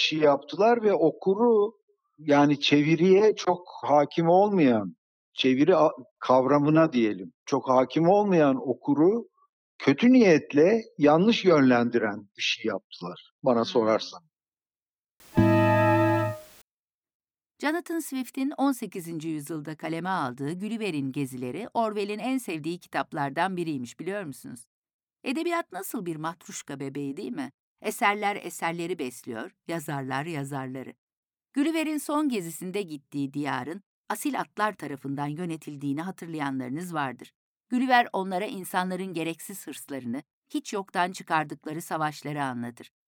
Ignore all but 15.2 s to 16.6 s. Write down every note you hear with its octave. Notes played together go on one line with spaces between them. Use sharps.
A2 G3 B3 E4 D#5 A5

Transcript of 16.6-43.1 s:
Jonathan Swift'in 18. yüzyılda kaleme aldığı Gulliver'in Gezileri Orwell'in en sevdiği kitaplardan biriymiş biliyor musunuz? Edebiyat nasıl bir matruşka bebeği değil mi? Eserler eserleri besliyor, yazarlar yazarları. Gulliver'in son gezisinde gittiği diyarın asil atlar tarafından yönetildiğini hatırlayanlarınız vardır. Gulliver onlara insanların gereksiz hırslarını, hiç yoktan çıkardıkları savaşları anlatır